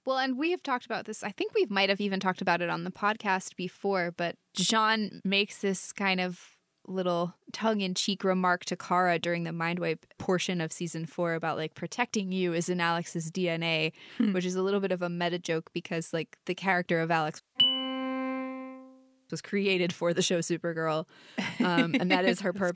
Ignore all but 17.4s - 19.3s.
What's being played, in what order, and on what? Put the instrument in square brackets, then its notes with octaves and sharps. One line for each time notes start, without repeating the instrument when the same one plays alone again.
[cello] C4 [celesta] F#7